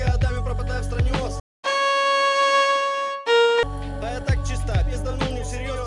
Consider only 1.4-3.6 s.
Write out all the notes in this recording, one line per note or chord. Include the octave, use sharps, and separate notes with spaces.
C#5
A#4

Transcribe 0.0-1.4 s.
Годами пропадаю в стране ос.